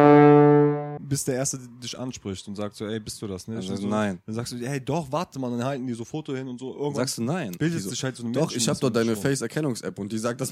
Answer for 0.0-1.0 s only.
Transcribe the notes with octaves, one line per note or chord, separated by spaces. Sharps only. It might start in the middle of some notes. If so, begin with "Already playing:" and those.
Already playing: D3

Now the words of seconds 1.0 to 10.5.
bist der Erste, der dich anspricht und sagt so, ey, bist du das nicht? Also so. nein. Dann sagst du, hey, doch, warte mal, dann halten die so Foto hin und so. Irgendwann Sagst du nein? bildet sich halt so eine Doch, ich habe doch deine Face-Erkennungs-App und die sagt, das